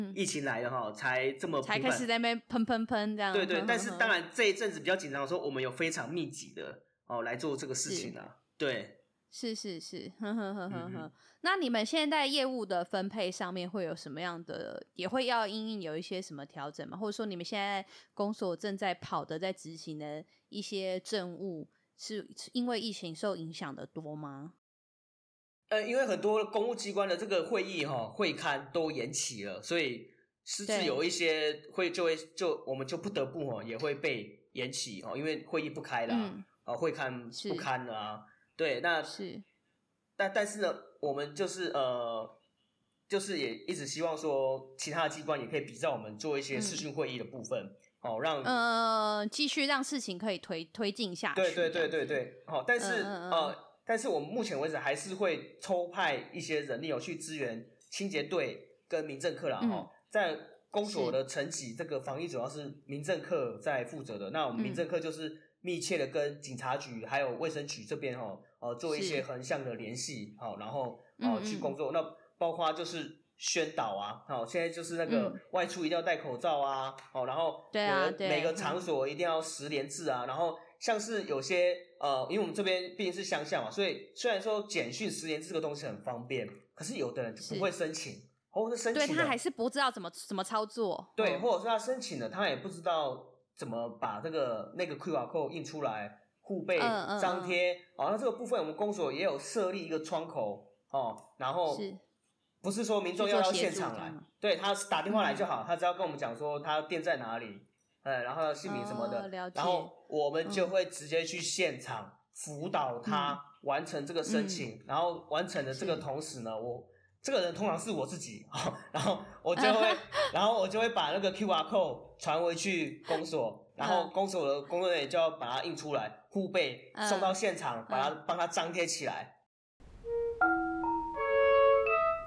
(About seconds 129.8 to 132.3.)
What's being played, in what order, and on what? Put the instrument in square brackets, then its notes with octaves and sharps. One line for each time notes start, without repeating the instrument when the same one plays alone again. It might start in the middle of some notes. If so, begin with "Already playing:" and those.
[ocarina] A#4
[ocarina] E4 [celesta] F#5 F6
[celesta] A#5
[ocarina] A4 [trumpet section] C#5
[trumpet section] E5 D#6 [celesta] E7